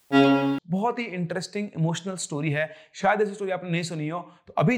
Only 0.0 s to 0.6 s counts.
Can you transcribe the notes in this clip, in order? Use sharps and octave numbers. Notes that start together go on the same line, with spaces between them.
C#3 C#4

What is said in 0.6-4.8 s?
बहुत ही इंटरेस्टिंग इमोशनल स्टोरी है। शायद ऐसी स्टोरी आपने नहीं सुनी हो तो अभी